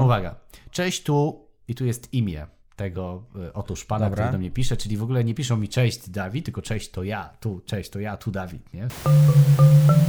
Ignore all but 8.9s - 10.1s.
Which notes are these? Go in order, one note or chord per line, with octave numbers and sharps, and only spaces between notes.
D3
C#3
D3
E3